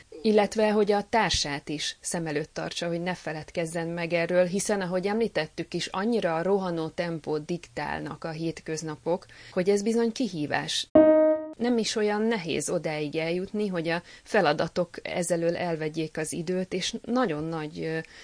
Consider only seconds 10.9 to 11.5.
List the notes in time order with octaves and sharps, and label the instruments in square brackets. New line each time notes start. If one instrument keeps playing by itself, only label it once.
[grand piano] D#4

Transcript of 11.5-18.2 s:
Nem is olyan nehéz odáig eljutni, hogy a feladatok ezelől elvegyék az időt, és nagyon nagy